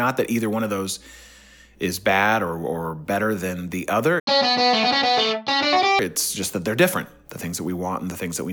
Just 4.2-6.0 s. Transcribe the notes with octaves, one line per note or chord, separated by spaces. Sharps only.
C#4
B3
B3
A3
B3
C#4
B3
A3
C#4
D4
F#4
G4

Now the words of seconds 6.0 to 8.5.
It's just that they're different, the things that we want and the things that we